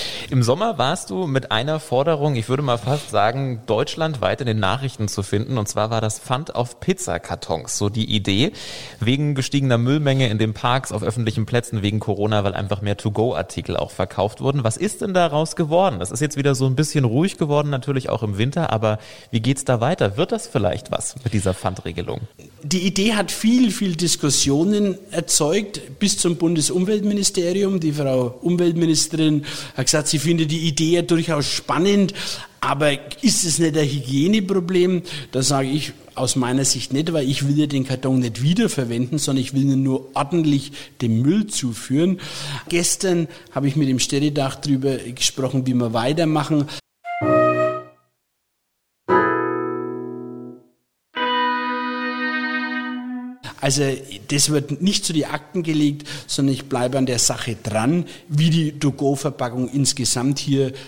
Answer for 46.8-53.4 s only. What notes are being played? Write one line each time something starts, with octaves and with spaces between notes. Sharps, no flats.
F5
B1 D#5
B2 E4 G#4 A4
B3 D#4 B4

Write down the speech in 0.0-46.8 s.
Im Sommer warst du mit einer Forderung, ich würde mal fast sagen, deutschlandweit in den Nachrichten zu finden. Und zwar war das Pfand auf Pizzakartons. So die Idee, wegen gestiegener Müllmenge in den Parks, auf öffentlichen Plätzen, wegen Corona, weil einfach mehr To-Go-Artikel auch verkauft wurden. Was ist denn daraus geworden? Das ist jetzt wieder so ein bisschen ruhig geworden, natürlich auch im Winter. Aber wie geht's da weiter? Wird das vielleicht was mit dieser Pfandregelung? Die Idee hat viel, viel Diskussionen erzeugt bis zum Bundesumweltministerium. Die Frau Umweltministerin hat gesagt, sie findet die Idee durchaus spannend, aber ist es nicht ein Hygieneproblem? Da sage ich, aus meiner Sicht nicht, weil ich will ja den Karton nicht wiederverwenden, sondern ich will ihn nur ordentlich dem Müll zuführen. Gestern habe ich mit dem Städtedach darüber gesprochen, wie wir weitermachen.